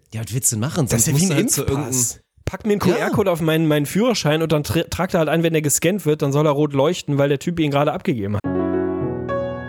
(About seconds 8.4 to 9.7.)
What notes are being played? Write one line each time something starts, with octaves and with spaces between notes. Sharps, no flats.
F#2 F#3 C#4
F#4
E4
F#4
E2 B2 F#3
C#5